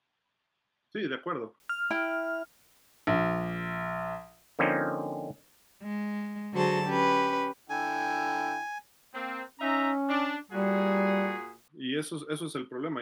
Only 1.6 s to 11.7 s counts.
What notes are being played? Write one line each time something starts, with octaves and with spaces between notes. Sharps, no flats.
F6
E4 G5
A#1
D3 F3 A#3 C4 C#4 D#4
G#3
D3 F#3 F#4 G#4 C5 A5
C#4 G4 B4
D3 E4 G5 G#5
A#3 C4
C#4 D#4 E5 A#5
D4
A#2 G3 F#4 G#4